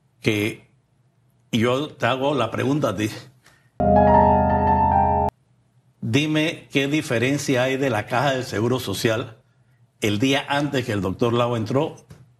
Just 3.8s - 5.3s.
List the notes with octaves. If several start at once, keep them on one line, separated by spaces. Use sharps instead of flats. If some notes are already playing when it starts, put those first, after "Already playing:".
Already playing: E2 C3 G3 G#4 D#5 F5
G#5
A#5
A5
A5
A5
G5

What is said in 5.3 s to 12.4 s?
dime qué diferencia hay de la caja del Seguro Social el día antes que el doctor Lao entró